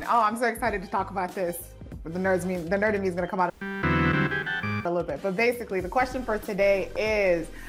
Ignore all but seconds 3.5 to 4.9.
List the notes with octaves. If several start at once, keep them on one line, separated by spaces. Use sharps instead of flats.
G3
E2 D3 F#3 B3 C4 E4
D3 F#3 G3 C4 E4
G4 G#4
F#5 G5 A5
G#2 D6